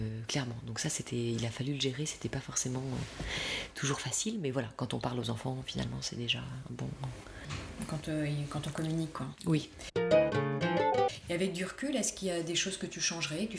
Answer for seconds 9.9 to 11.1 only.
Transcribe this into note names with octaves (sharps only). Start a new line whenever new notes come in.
F3 A#4
D2 E3 D#5
C#3 A3
E3 F3
D4 A4
B3 G4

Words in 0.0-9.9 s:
clairement. Donc ça, c'était, il a fallu le gérer. C'était pas forcément toujours facile, mais voilà, quand on parle aux enfants, finalement, c'est déjà bon. Quand, euh, quand on communique, quoi. Oui.